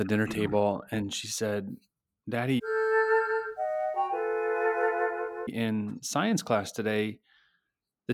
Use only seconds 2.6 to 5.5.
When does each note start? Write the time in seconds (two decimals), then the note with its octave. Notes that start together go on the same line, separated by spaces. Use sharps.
2.61 A4 F6 G6
3.56 D#5 F#5
3.94 F#4 G5 A#5
4.11 F4 A4 B4 G#5